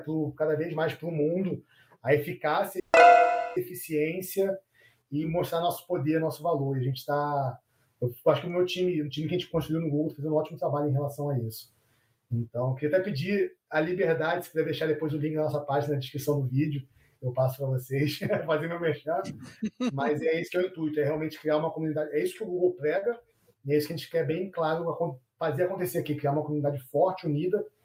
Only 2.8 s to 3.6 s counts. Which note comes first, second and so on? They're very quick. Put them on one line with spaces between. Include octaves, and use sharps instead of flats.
E5 B4 F5